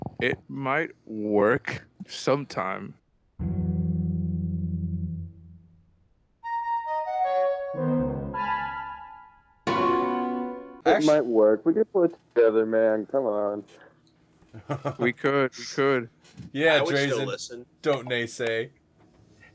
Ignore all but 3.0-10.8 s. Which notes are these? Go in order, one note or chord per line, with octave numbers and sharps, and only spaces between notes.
F2 E3 F#3
A#5
A#5
D#5
F#5
C#5
D#3 B3 C5
C#2
G#5 A5 B5 F6
B3 C#4 F4 F#4